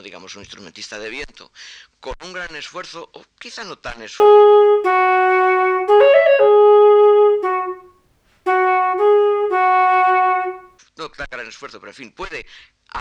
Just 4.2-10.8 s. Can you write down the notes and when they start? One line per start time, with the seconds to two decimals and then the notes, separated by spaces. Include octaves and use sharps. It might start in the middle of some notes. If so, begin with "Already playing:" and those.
Already playing: G#4
4.84 F#4
5.88 G#4
6.00 C#5
6.13 E5
6.26 C#5
6.39 G#4
7.42 F#4
8.46 F#4
8.98 G#4
9.50 F#4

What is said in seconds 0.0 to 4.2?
digamos un instrumentista de viento, con un gran esfuerzo, o quizá no tan,